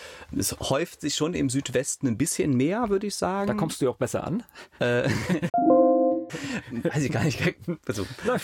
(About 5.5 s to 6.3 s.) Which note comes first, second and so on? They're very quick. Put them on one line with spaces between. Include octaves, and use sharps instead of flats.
F5 C4 D#4 E4 C5